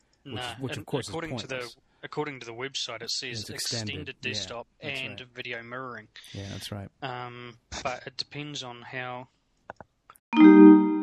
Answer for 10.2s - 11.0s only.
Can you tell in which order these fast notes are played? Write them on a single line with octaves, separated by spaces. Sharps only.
A#3 D#4 G3 G4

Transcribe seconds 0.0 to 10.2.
which, Nah, which of course according is to the according to the website, it says It's extended, extended, desktop that's and right. video mirroring. Yeah, that's right. Um, but it depends on how.